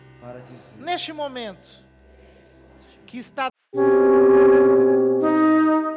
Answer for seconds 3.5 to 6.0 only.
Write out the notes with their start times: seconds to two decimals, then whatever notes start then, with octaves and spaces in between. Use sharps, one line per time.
3.74 B2 C4 C#4 G4
5.21 D#4